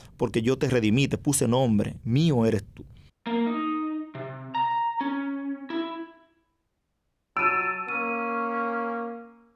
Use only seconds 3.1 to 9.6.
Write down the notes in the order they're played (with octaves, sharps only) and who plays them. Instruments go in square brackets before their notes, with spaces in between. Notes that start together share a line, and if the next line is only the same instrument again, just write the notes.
[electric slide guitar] A#3
D#4
C3
A#5
C#4
E4
[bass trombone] F#3 [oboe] A5 [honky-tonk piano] E6 [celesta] D7 D#7
[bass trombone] A#3 [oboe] C#4 [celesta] D#7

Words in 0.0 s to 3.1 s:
porque yo te redimí, te puse nombre, mío eres tú.